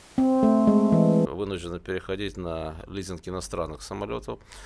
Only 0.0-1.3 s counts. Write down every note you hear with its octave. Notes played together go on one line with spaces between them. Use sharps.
C4
A3
G#3
E3